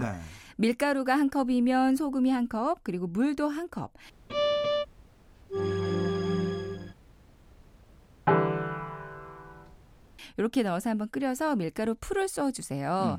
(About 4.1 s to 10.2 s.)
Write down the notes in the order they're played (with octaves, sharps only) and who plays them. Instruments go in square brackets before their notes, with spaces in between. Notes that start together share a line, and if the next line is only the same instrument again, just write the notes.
[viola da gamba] D5
[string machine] G2 F3 G#6 [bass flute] G4
[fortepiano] D3 E3 G3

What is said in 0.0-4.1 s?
네. 밀가루가 한 컵이면 소금이 한 컵, 그리고 물도 한 컵.